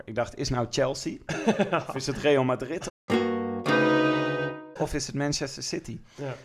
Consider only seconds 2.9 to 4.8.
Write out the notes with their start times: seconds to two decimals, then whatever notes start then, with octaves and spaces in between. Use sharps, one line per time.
3.10 G2 A#3 F#4
3.66 D2 C#3 D#4 B4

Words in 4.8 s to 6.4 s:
Of is het Manchester City? Ja.